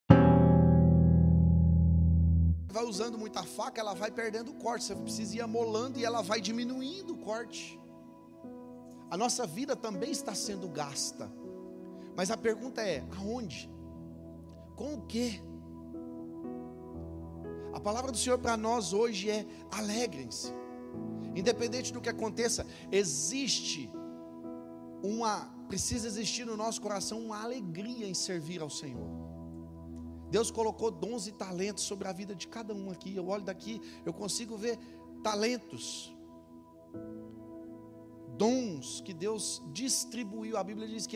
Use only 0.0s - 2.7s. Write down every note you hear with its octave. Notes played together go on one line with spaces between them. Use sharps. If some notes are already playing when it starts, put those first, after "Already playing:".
E2 B2 E3 G3 C4 C#4